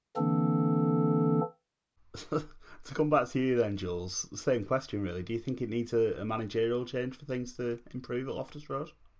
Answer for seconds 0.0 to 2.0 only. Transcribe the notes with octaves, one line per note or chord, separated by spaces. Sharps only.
D3 E3 A#3 C4 D4 A4